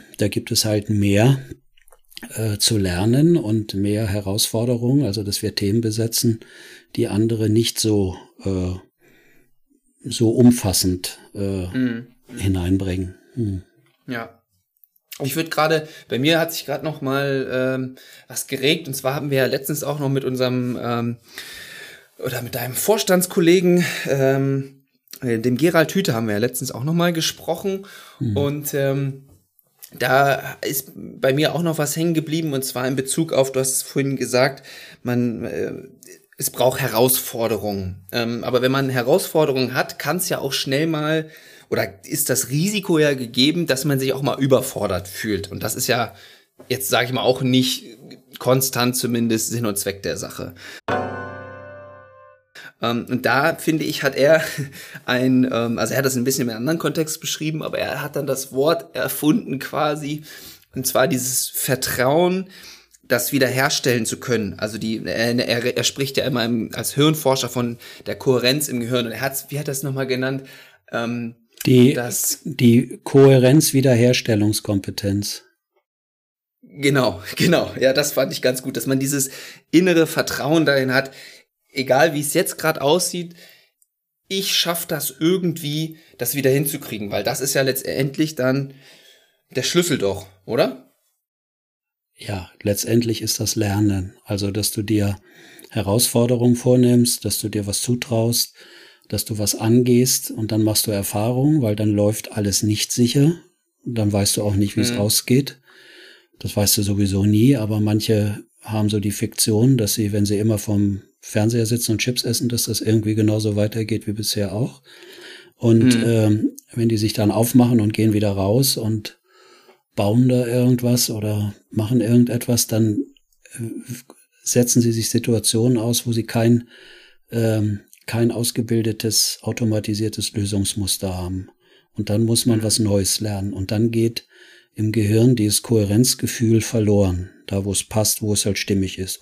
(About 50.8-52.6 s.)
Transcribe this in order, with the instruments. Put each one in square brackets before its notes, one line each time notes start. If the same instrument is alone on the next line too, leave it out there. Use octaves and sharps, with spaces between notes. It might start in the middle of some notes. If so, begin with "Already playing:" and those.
[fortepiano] G2 C3 F#3 [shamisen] A3 B3 [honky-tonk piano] C5 D5 F#6